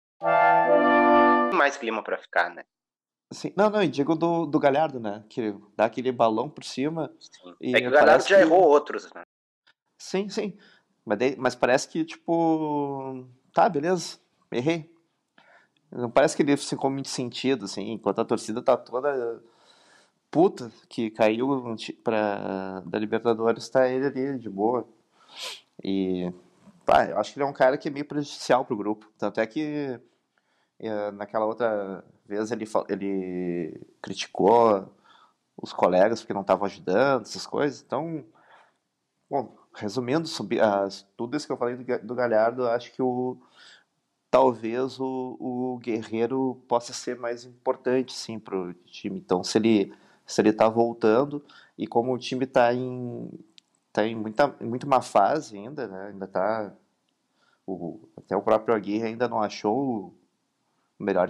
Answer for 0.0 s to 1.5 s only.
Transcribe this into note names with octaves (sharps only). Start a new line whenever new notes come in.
E3 D5 E5 F5 G5 A5
B3 D4 F4 D5